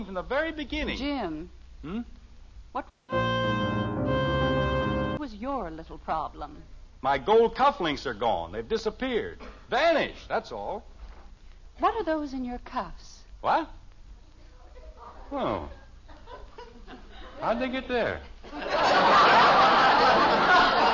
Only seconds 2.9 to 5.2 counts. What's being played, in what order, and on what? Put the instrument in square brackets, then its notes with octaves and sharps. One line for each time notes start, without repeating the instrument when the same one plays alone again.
[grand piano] A#1 A#2 [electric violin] C5
[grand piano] G#2
G2
G#2
G#2
C2 C3
[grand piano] C#2 C#3 [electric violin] C5
[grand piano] E2 E3
C2 C3
C2 C3
G#2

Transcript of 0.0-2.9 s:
from the very beginning. Jim. Hmm? What